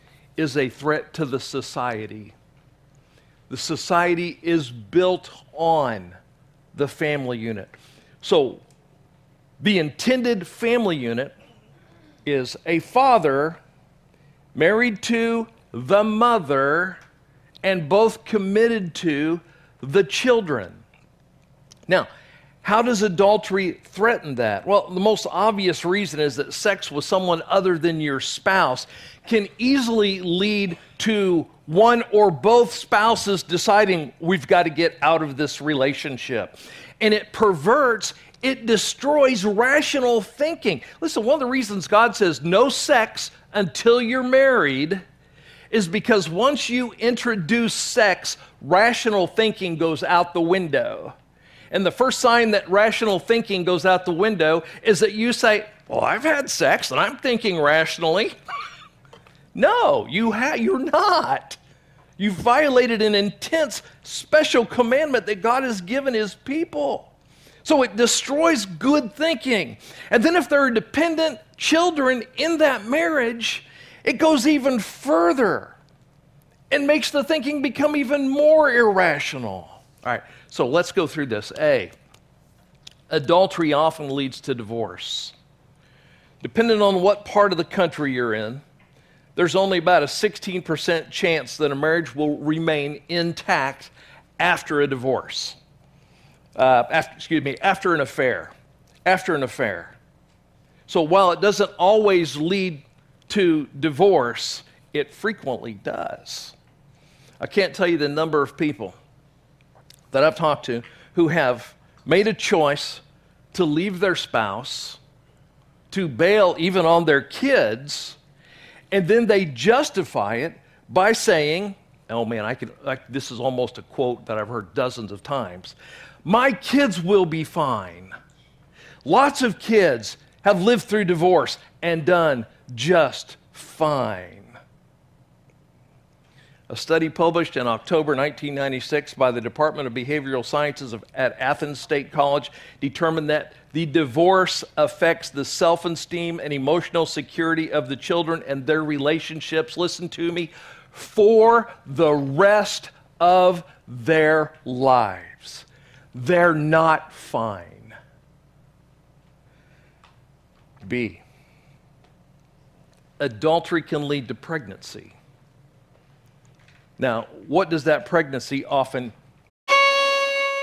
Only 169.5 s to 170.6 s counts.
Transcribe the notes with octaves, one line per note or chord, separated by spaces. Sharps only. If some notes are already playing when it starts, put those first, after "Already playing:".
C#5 C#6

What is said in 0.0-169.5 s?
is a threat to the society. The society is built on the family unit. So, the intended family unit is a father married to the mother and both committed to the children. Now, how does adultery threaten that? Well, the most obvious reason is that sex with someone other than your spouse can easily lead to one or both spouses deciding we've got to get out of this relationship. And it perverts, it destroys rational thinking. Listen, one of the reasons God says no sex until you're married is because once you introduce sex, rational thinking goes out the window. And the first sign that rational thinking goes out the window is that you say, Well, I've had sex and I'm thinking rationally. no, you ha- you're not. You violated an intense special commandment that God has given his people. So it destroys good thinking. And then if there are dependent children in that marriage, it goes even further and makes the thinking become even more irrational. All right, so let's go through this. A, adultery often leads to divorce. Depending on what part of the country you're in, there's only about a 16% chance that a marriage will remain intact after a divorce. Uh, after, excuse me, after an affair. After an affair. So while it doesn't always lead to divorce, it frequently does. I can't tell you the number of people that I've talked to who have made a choice to leave their spouse, to bail even on their kids, and then they justify it by saying, oh man, I could, I, this is almost a quote that I've heard dozens of times. My kids will be fine. Lots of kids have lived through divorce and done just fine. A study published in October 1996 by the Department of Behavioral Sciences of, at Athens State College determined that the divorce affects the self esteem and emotional security of the children and their relationships. Listen to me for the rest of their lives. They're not fine. B. Adultery can lead to pregnancy. Now, what does that pregnancy often